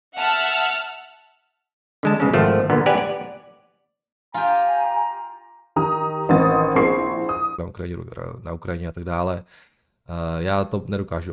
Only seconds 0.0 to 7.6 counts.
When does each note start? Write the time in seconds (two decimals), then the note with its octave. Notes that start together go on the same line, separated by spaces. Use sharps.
0.17 E5 F#5 A5 E6 F6
2.03 D3 G#3 A5
2.20 B1 C#3 G#3 C#4
2.33 G#1 F3 A3
2.70 A#2 D3 B3
2.86 G4 B4 D5 F#5 G#5
2.98 D5
4.34 F4 G4 G#5 A#5
5.76 D#3 G4 A#5 D#6
6.29 A1 D#3 C4 D#6 A6
6.75 A#1 C4 E4 G#4 C#6 C7
7.29 D#6